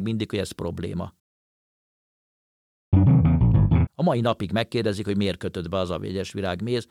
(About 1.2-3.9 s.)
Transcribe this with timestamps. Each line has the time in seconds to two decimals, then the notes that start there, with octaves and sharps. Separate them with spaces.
2.93 F#2 D4
3.06 C3 D#3 E3 F#3
3.25 E2 C#3
3.40 A#1
3.54 G1 A2
3.71 E2 A2 C3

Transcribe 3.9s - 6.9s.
A mai napig megkérdezik, hogy miért kötött be az a végyes virágméz.